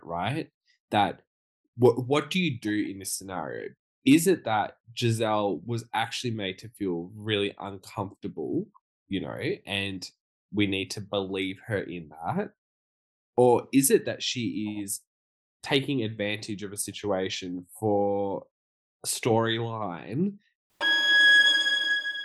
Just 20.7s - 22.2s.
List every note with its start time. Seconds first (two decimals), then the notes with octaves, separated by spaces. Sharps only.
20.82 G#6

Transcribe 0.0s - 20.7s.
right? That what what do you do in this scenario? Is it that gizelle was actually made to feel really uncomfortable you know and we need to believe her in that? Or is it that she uh-huh. is taking advantage of a situation for storyline